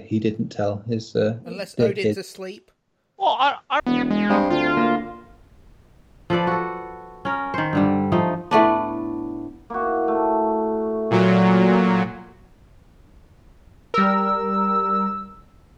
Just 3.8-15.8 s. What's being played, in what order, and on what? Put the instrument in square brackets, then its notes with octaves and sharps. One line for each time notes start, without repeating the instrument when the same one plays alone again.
[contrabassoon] E1 [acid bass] B3
[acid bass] G#3
[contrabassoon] G2 [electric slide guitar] C4
[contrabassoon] D2 [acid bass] F4
[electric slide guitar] A#3
[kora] F3 A4 B4 D5
F#4 A4
C#4 A#4
D#3 C5
G2 D3 G3
F3 A3 D#4
A2 A3 B3 D4
[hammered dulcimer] A#3 E4 F#4
A3
[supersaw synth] A#2 F#3
[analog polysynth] G3 A#4 [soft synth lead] E6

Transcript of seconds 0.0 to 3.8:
he didn't tell his uh, Unless Odin's kid. asleep. Well, I, I